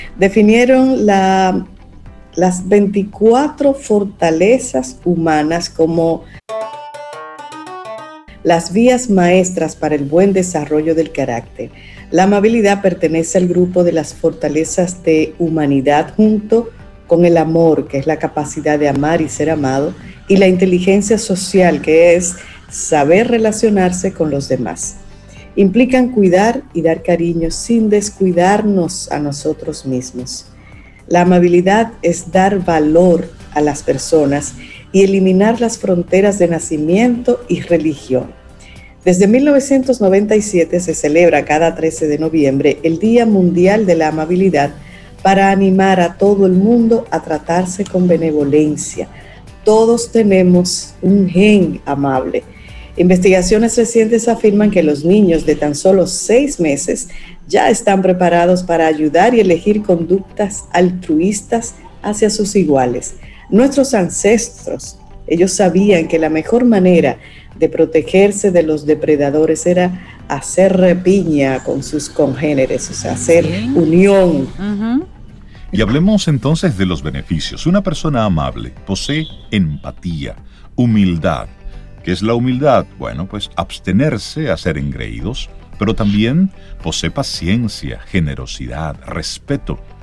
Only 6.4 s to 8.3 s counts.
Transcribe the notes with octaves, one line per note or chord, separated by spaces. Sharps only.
A3
D4
D4
D4
D#3
D4
D#4
F#4
A3
D#4